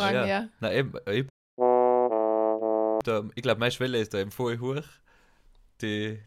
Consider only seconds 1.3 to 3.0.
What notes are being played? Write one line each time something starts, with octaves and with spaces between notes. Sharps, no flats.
B2
A2
A2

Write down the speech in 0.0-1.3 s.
Fragen, ja. ja. Na eben, ich,